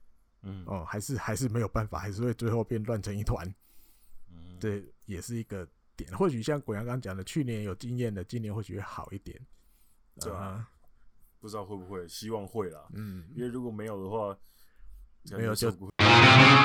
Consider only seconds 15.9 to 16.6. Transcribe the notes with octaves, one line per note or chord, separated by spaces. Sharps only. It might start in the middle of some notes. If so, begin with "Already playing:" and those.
G#2
A#2
C3
C#3